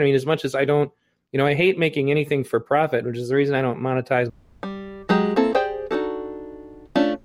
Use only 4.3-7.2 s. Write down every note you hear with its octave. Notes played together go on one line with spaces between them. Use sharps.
G3
F#3 G#3 G4 A#5
A#3 C4 E4 A4
G4 G#4 C5 D5 G5
D4 D#4 F#4 A4
A3 C#4 D4 F4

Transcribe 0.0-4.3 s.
And I mean, as much as I don't, you know, I hate making anything for profit, which is the reason I don't monetize